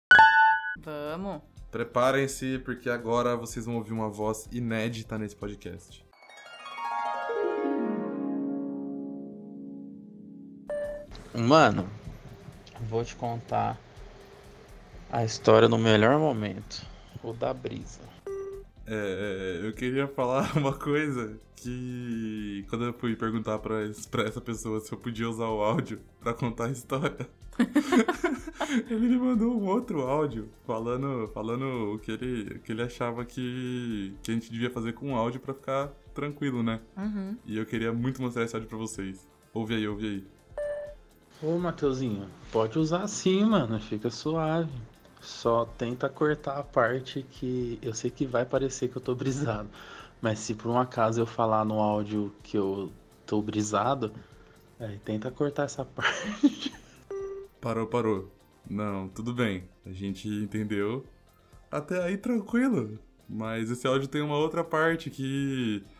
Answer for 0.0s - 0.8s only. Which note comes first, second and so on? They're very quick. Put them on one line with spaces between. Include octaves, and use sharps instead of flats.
F#6 G#6 A5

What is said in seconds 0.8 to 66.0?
Vamos. Preparem-se, porque agora vocês vão ouvir uma voz inédita nesse podcast. Mano, vou te contar a história no melhor momento. O da brisa. É, eu queria falar uma coisa que quando eu fui perguntar pra, pra essa pessoa se eu podia usar o áudio pra contar a história, ele me mandou um outro áudio falando, falando o que ele, o que ele achava que, que a gente devia fazer com o áudio pra ficar tranquilo, né? Uhum. E eu queria muito mostrar esse áudio pra vocês. Ouve aí, ouve aí. Ô, Mateuzinho, pode usar sim, mano. Fica suave. Só tenta cortar a parte que eu sei que vai parecer que eu tô brisado. Mas se por um acaso eu falar no áudio que eu tô brisado, aí tenta cortar essa parte. Parou, parou. Não, tudo bem. A gente entendeu. Até aí tranquilo. Mas esse áudio tem uma outra parte que